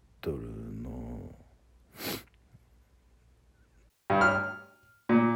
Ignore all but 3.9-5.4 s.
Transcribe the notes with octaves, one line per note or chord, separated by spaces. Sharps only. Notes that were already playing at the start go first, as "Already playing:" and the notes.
G2
F6
A#2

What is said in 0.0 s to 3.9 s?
トルの